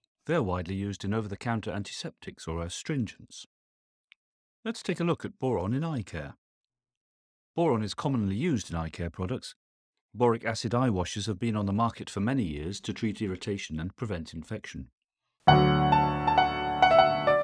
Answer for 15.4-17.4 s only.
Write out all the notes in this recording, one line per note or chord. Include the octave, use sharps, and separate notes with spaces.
D2 D3 F#3 F#5
A5
A5
F#5
F#5
E5
F#5
D5